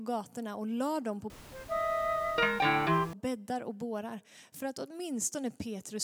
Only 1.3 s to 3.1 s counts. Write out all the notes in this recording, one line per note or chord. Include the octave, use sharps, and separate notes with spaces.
C5
D#5 E5 D#6
G#3 A#4
A2 D3 G5
E3 E4 G4 C6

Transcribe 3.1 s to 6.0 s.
bäddar och bårar för att åtminstone Petrus